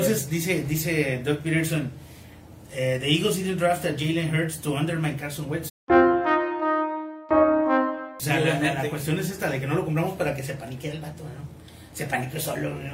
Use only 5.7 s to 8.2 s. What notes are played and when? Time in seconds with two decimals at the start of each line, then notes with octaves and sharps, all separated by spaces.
5.90 C4 F4
6.25 D#4
6.61 D#4
7.31 C#4 D#4
7.67 C4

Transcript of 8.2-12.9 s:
O sea, la, la- cuestión es esta, de que no lo compramos para que se paniquee el vato, ¿no? Se paniqueó solo,